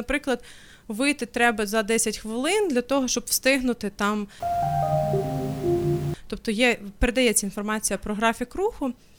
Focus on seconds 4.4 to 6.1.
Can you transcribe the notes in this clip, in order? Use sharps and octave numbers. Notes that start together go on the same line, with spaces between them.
F2 F5
D3 G5
D3 D#5
G#3
G4
C4
G#3
F2 F4
D3